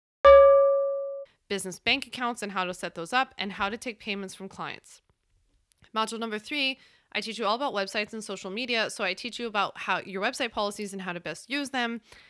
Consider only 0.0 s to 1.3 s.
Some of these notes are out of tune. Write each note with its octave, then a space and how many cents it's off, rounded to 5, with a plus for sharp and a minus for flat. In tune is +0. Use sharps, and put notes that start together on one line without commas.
C#5 +0 D6 +0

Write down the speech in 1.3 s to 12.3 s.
business bank accounts and how to set those up, and how to take payments from clients. Module number three, I teach you all about websites and social media. So I teach you about how your website policies and how to best use them.